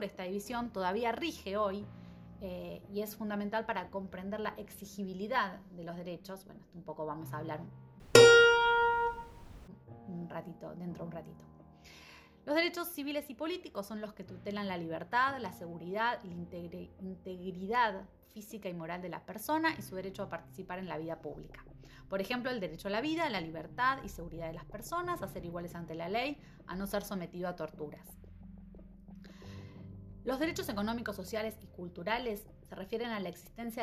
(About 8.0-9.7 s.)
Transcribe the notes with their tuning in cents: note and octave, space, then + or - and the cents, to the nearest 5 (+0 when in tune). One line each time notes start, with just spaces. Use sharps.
A#4 +15